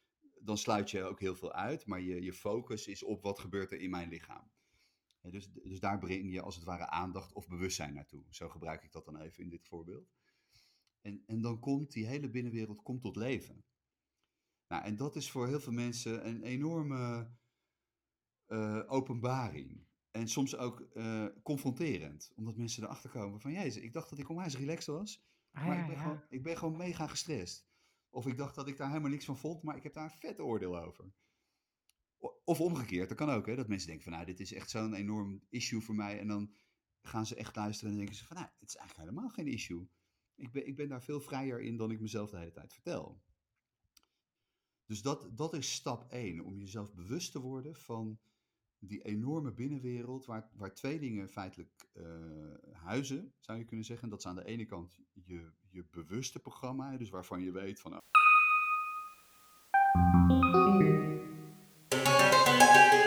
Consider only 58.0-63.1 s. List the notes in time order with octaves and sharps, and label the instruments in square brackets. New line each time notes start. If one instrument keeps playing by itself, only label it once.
[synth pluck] D#6
[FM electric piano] G5
F2
F2
C4
D#6
F#4
G3
D#3
[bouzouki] C3
C#4
G3
C5
B3
G#5
G4
G#4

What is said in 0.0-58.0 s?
dan sluit je ook heel veel uit, maar je, je focus is op wat gebeurt er in mijn lichaam. Dus, dus daar breng je als het ware aandacht of bewustzijn naartoe. Zo gebruik ik dat dan even in dit voorbeeld. En, en dan komt die hele binnenwereld komt tot leven. Nou, en dat is voor heel veel mensen een enorme uh, openbaring. En soms ook uh, confronterend, omdat mensen erachter komen van, jezus, ik dacht dat ik onwijs relaxed was, ah, maar ja, ik, ben ja. gewoon, ik ben gewoon mega gestrest. Of ik dacht dat ik daar helemaal niks van vond, maar ik heb daar een vet oordeel over. Of omgekeerd, dat kan ook, hè, dat mensen denken van, nou, dit is echt zo'n enorm issue voor mij. En dan gaan ze echt luisteren en denken ze van, nou, het is eigenlijk helemaal geen issue. Ik ben, ik ben daar veel vrijer in dan ik mezelf de hele tijd vertel. Dus dat, dat is stap 1, om jezelf bewust te worden van die enorme binnenwereld, waar, waar twee dingen feitelijk uh, huizen, zou je kunnen zeggen. Dat is aan de ene kant je, je bewuste programma, dus waarvan je weet van,